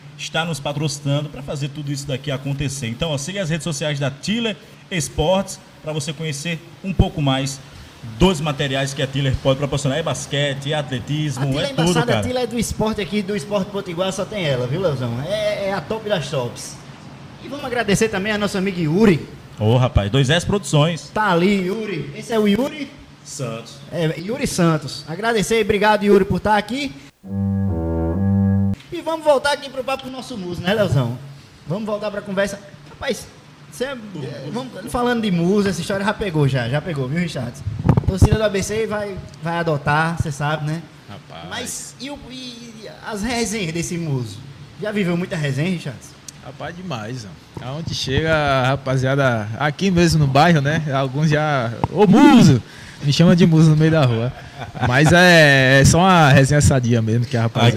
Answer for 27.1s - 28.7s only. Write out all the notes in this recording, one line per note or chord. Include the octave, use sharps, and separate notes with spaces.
G2
E2
G2